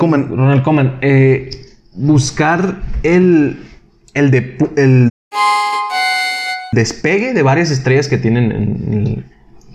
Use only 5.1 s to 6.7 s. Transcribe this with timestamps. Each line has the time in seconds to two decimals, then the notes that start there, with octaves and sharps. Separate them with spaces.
5.34 G#4 C6
5.91 F#5 C7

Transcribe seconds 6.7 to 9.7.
despegue de varias estrellas que tienen en,